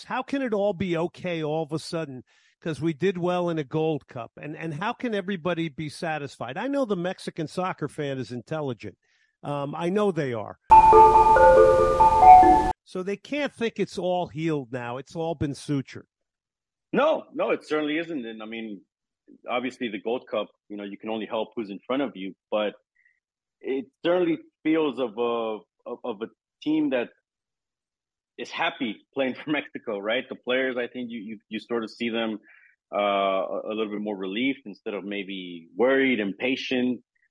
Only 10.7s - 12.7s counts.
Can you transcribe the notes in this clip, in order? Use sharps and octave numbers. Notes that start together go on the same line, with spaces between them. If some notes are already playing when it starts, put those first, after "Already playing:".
A5
A4
A5
C5
A4
A4
A5
F#5
D#4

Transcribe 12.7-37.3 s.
So they can't think it's all healed now. It's all been sutured. No, no, it certainly isn't. And I mean, obviously the Gold Cup, you know, you can only help who's in front of you, but it certainly feels of a of, a team that is happy playing for Mexico, right? The players, I think you you, you sort of see them uh, a little bit more relieved instead of maybe worried, impatient.